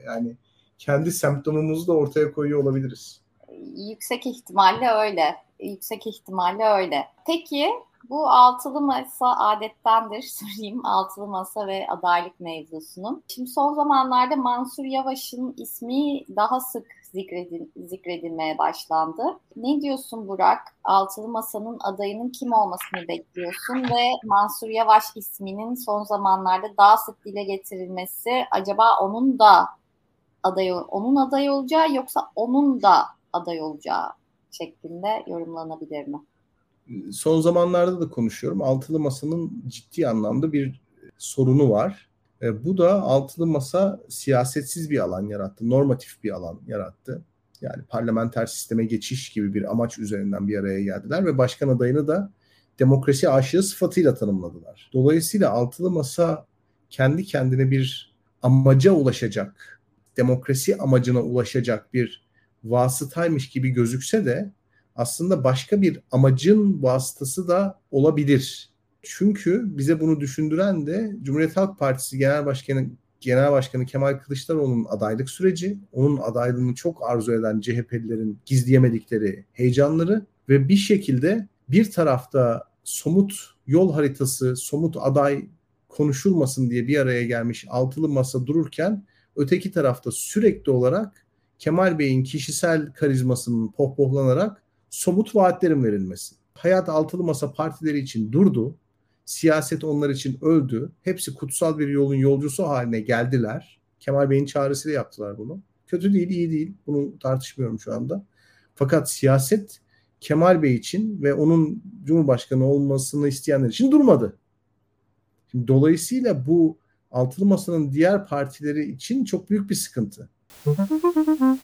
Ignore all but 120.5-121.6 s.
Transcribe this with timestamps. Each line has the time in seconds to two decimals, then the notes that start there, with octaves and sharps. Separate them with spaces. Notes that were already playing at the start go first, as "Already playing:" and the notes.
120.66 D3
120.78 G3
120.91 D#4
121.04 F4
121.16 D#4
121.28 D#4
121.41 C4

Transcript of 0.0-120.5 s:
Yani kendi semptomumuzu da ortaya koyuyor olabiliriz. Yüksek ihtimalle öyle. Yüksek ihtimalle öyle. Peki bu altılı masa adettendir sorayım altılı masa ve adaylık mevzusunu. Şimdi son zamanlarda Mansur Yavaş'ın ismi daha sık zikredil, zikredilmeye başlandı. Ne diyorsun Burak? Altılı Masa'nın adayının kim olmasını bekliyorsun ve Mansur Yavaş isminin son zamanlarda daha sık dile getirilmesi acaba onun da aday onun aday olacağı yoksa onun da aday olacağı şeklinde yorumlanabilir mi? Son zamanlarda da konuşuyorum. Altılı Masa'nın ciddi anlamda bir sorunu var. E, bu da altılı masa siyasetsiz bir alan yarattı, normatif bir alan yarattı. Yani parlamenter sisteme geçiş gibi bir amaç üzerinden bir araya geldiler ve başkan adayını da demokrasi aşığı sıfatıyla tanımladılar. Dolayısıyla altılı masa kendi kendine bir amaca ulaşacak, demokrasi amacına ulaşacak bir vasıtaymış gibi gözükse de aslında başka bir amacın vasıtası da olabilir. Çünkü bize bunu düşündüren de Cumhuriyet Halk Partisi Genel Başkanı Genel Başkanı Kemal Kılıçdaroğlu'nun adaylık süreci, onun adaylığını çok arzu eden CHP'lilerin gizleyemedikleri heyecanları ve bir şekilde bir tarafta somut yol haritası, somut aday konuşulmasın diye bir araya gelmiş altılı masa dururken öteki tarafta sürekli olarak Kemal Bey'in kişisel karizmasının pohpohlanarak somut vaatlerin verilmesi. Hayat altılı masa partileri için durdu. Siyaset onlar için öldü. Hepsi kutsal bir yolun yolcusu haline geldiler. Kemal Bey'in çağrısıyla yaptılar bunu. Kötü değil, iyi değil. Bunu tartışmıyorum şu anda. Fakat siyaset Kemal Bey için ve onun Cumhurbaşkanı olmasını isteyenler için durmadı. Şimdi dolayısıyla bu altılı masanın diğer partileri için çok büyük bir sıkıntı.